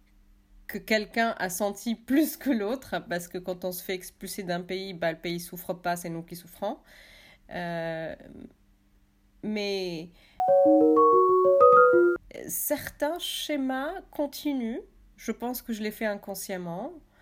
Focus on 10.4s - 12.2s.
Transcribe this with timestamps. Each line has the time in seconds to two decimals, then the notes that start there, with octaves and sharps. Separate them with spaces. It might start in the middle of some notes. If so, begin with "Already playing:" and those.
Already playing: F#5
10.48 C#5
10.65 D#4
10.81 A#4
10.96 A#4 C#6
11.13 F#4
11.29 F#4
11.45 C#5
11.60 B4 D#6
11.72 D#6
11.77 B4 F6
11.93 F4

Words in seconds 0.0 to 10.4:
que quelqu'un a senti plus que l'autre, parce que quand on se fait expulser d'un pays, bah, le pays souffre pas, c'est nous qui souffrons. Euh, mais